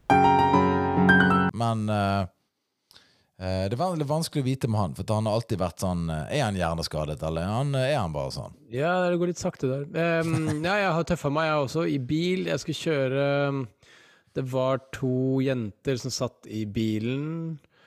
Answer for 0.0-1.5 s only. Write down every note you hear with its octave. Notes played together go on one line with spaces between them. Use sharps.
F#2 C#3 F#3 G5
A#5
A#5
F#2 C#3 F#3 B5
F#2 C#3 F#3
G6
F#6
E6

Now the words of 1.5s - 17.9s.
Men uh, eh, det er vanskelig å vite med han, for han har alltid vært sånn eh, Er han hjerneskadet, eller er han, er han bare sånn? Ja, det går litt sakte der. Um, ja, jeg har tøffa meg, jeg også. I bil. Jeg skulle kjøre Det var to jenter som satt i bilen.